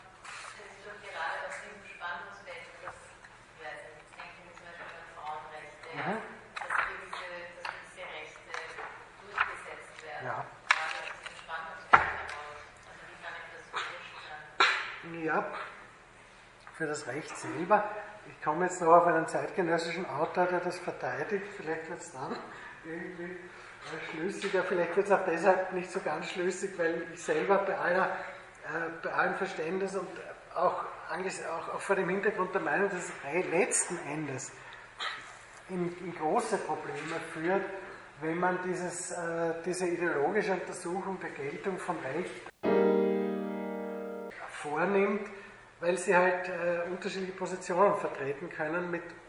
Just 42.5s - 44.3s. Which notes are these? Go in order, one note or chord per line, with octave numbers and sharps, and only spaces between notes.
G3 A#3 D#4 G#4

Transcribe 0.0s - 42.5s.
es ist doch gerade aus diesem Spannungsfeld, das, ich weiß nicht, jetzt denke ich zum Beispiel an Frauenrechte, mhm. dass, gewisse, dass gewisse Rechte durchgesetzt werden. Ja. Gerade aus diesem Spannungsfeld heraus. Also wie kann ich das vorstellen? Ja, für das Recht selber. Ich komme jetzt noch auf einen zeitgenössischen Autor, der das verteidigt, vielleicht wird es dann irgendwie schlüssiger, vielleicht wird es auch deshalb nicht so ganz schlüssig, weil ich selber bei, aller, äh, bei allem Verständnis und auch, auch, auch vor dem Hintergrund der Meinung, dass es letzten Endes in, in große Probleme führt, wenn man dieses, äh, diese ideologische Untersuchung der Geltung von Recht